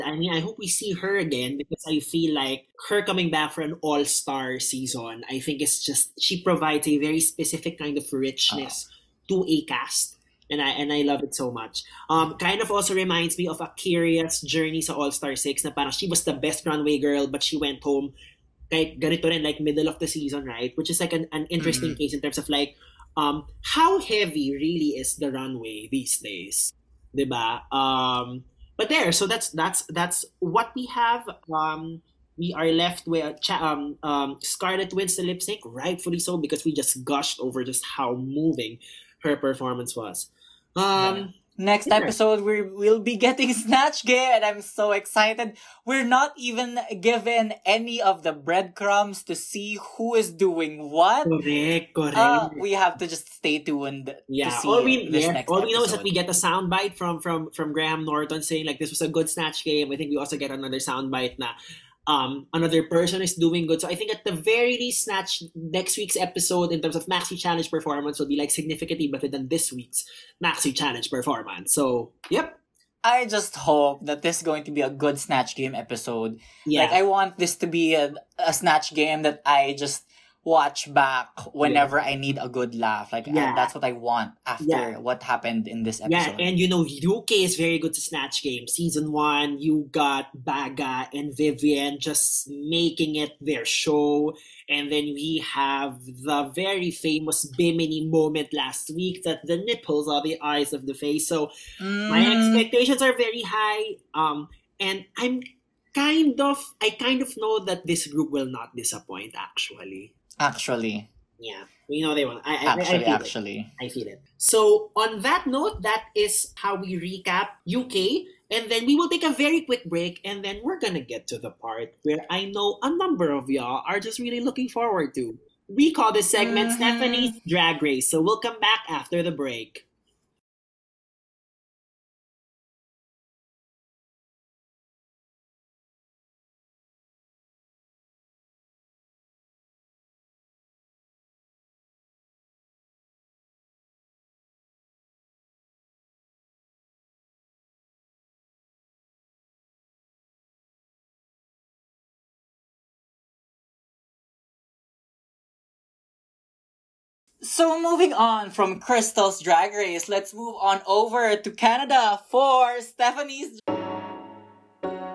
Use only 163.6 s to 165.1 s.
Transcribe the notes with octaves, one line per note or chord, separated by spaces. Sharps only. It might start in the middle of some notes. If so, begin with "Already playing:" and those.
G#2 F#3 C#4 E4 A4
F#3 C#4 F#4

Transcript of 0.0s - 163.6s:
I mean, I hope we see her again because I feel like her coming back for an all-star season, I think it's just, she provides a very specific kind of richness to a cast. And I and I love it so much. Um, kind of also reminds me of A'keria's journey sa All Star 6 na parang she was the best runway girl but she went home kahit ganito rin, like middle of the season, right? Which is like an, an interesting case in terms of like um, how heavy really is the runway these days? ba? Um, but there, so that's that's that's what we have. Um, we are left with um, um, Scarlett wins the lip sync, rightfully so, because we just gushed over just how moving her performance was. Um, Next episode, we will be getting Snatch Game, and I'm so excited. We're not even given any of the breadcrumbs to see who is doing what. correct, correct. Uh, we have to just stay tuned yeah, to see all we this yeah, next all we know is that we get a soundbite from from from Graham Norton saying like this was a good snatch game. I think we also get another soundbite na um another person is doing good. So I think at the very least, snatch next week's episode in terms of Maxi Challenge performance will be like significantly better than this week's Maxi Challenge performance. So yep, I just hope that this is going to be a good Snatch Game episode. yeah, Like, I want this to be a, a Snatch Game that I just watch back whenever I need a good laugh. Like, Yeah. and that's what I want after Yeah. what happened in this episode. Yeah, and you know, UK is very good to Snatch Game. Season one, you got Baga and Vivienne just making it their show. And then we have the very famous Bimini moment last week that the nipples are the eyes of the face. So my Mm, expectations are very high. Um, and I'm kind of, I kind of know that this group will not disappoint, actually. Actually, Yeah, we know they won't. I, I, I actually, feel it. I feel it. So, on that note, that is how we recap UK. And then we will take a very quick break. And then we're to get to the part where I know a number of y'all are just really looking forward to. We call this segment Mhm. Stephanie's Drag Race. So, we'll come back after the break. So moving on from Krystal's Drag Race, let's move on over to Canada for Stephanie's